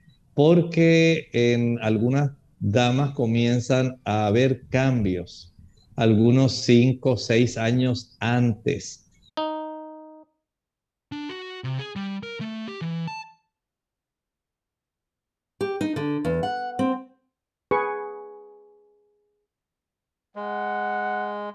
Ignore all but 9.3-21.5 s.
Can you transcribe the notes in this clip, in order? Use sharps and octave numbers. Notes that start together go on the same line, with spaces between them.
D#4
D4
F#4
C3
G#4
G3
A#4
A3
G4
E3
A5
G4
D#4
D3
E2
F#5
C4
G#4 B4 C#6
G#3 F#5